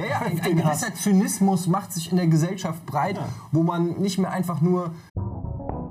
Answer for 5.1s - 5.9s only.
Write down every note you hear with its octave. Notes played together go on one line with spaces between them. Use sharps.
F#2 A#2 G3
F2 A2 D3 E3
D2 G#2 C3 F#3
D1 A#3 C#4
D#2 D3 F3 B3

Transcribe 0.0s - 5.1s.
ja. Ja, ein, ein Den Hass. gewisser Zynismus macht sich in der Gesellschaft breit, wo man nicht mehr einfach nur